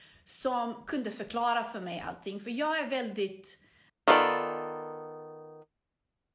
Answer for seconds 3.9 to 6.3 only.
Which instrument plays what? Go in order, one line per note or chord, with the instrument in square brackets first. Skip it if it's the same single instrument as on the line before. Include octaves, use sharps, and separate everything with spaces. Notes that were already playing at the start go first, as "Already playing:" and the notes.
[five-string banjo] D#3 B3 F4 A4 D5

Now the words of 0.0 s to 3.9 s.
som kunde förklara för mig allting. För jag är väldigt,